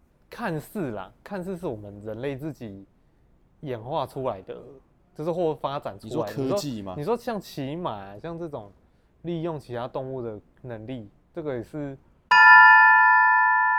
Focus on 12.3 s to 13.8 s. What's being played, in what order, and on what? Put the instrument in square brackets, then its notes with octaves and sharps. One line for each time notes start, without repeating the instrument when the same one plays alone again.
[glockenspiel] A5 B5 F6 A6 D#7